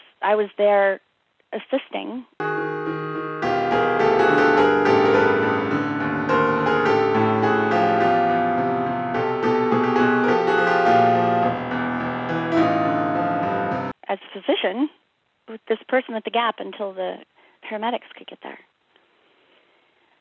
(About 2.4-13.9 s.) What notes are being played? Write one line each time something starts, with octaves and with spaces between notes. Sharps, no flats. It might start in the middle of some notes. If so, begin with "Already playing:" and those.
Already playing: D#3 F#4 G#4
D#3
D#3
D#3
E1 F4 G4
E1 G#4 A#4
D2 G4 A4
F#4 G#4
D3
G4 A4
G2 G#4 A#4
A1 G4 A4
A#4
G2 A4 B4
A1
D3
D#2
D#2 A#4 C5
D3
G#4 A#4
A1 G4 A4
A2
A1 F#4 G#4
F3 F4 G4
E2 F4 G4
E2
C3
C3
B1 G4 A4
B2 G4 A4
B2 G#4
G4
B1 F#4 G#4
A#4
F3 G4 A4
F#4 G#4
F3
F4 G4
A#2 F4 G4
F3
E1
E2
E1
E3
E4
A1 D#4 F4
D3
F3
G2
C3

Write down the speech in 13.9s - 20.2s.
as a physician with this person at the Gap until the paramedics could get there.